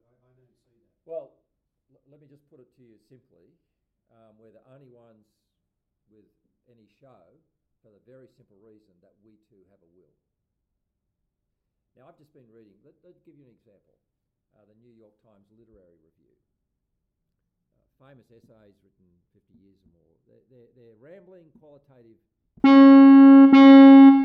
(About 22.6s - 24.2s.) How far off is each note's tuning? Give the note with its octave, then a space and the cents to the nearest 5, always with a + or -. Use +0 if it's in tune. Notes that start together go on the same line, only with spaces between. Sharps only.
C#4 -25
C#4 -30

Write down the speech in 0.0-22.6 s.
I, I don't see that. Well, l- let me just put it to you simply. Um, we're the only ones with any show for the very simple reason that we too have a will. Now, I've just been reading, let, us give you an example uh, the New York Times Literary Review. Uh, famous essays written 50 years or more. They're, they're, they're rambling, qualitative